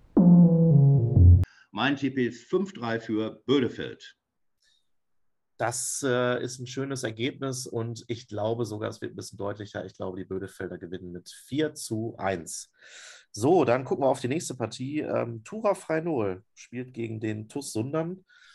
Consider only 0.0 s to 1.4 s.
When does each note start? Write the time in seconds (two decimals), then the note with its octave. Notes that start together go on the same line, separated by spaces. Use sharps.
0.17 F3
0.43 E3
0.71 C#3
0.98 A#2
1.16 F2